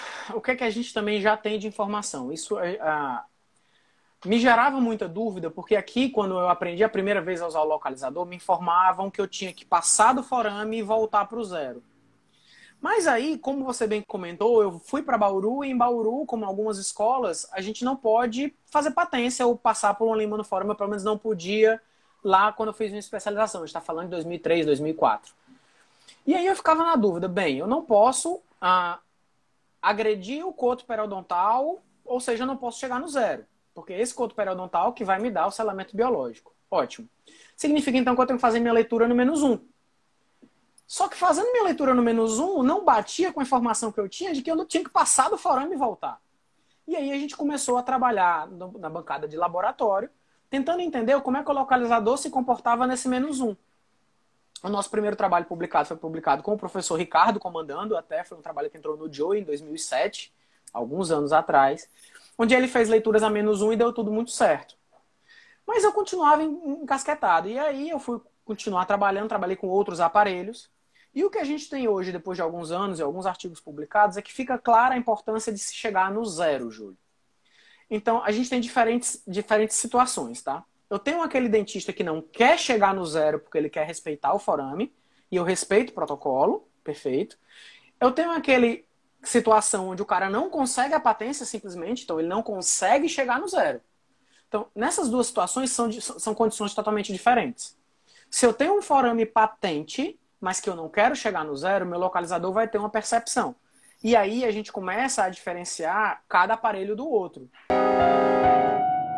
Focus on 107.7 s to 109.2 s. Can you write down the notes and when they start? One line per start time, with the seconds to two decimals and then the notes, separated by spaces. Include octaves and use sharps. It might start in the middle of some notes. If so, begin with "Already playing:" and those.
Already playing: G3 C4 D#4 G#4 F#5
108.00 F5
108.44 F#5